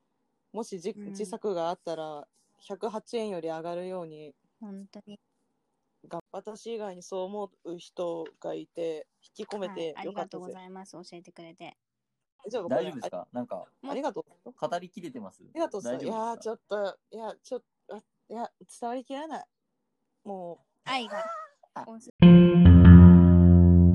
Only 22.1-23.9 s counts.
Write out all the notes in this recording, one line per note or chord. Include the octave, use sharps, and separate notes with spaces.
F3
F2
F2